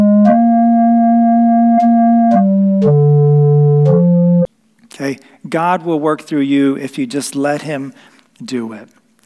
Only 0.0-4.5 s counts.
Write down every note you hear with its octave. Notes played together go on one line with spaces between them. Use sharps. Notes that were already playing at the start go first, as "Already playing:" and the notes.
Already playing: G#3
A#3
A#3
G3
D3
F3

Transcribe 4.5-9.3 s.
Okay? God will work through you if you just let Him do it.